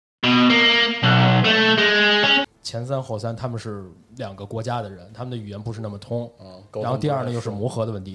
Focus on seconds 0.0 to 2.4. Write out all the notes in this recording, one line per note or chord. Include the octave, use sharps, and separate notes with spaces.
B2
A#3
B1
A3
G#3
C#4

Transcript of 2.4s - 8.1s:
前三后三他们是两个国家的人，他们的语言不是那么通。嗯然后第二呢，又是磨合的问题。